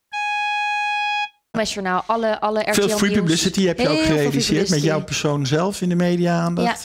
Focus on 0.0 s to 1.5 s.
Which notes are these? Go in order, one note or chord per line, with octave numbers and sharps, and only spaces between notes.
G#5